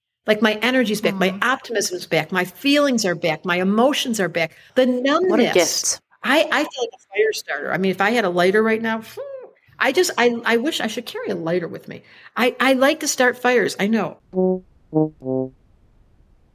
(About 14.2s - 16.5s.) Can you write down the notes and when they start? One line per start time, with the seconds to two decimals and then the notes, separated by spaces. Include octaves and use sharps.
14.35 F#3
14.94 D#3
15.24 C3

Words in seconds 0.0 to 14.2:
Like my energy's back, my mm. optimism's back, my feelings are back, my emotions are back. The numbness. What a gift. I, I feel like a fire starter. I mean, if I had a lighter right now, I just I I wish I should carry a lighter with me. I I like to start fires. I know.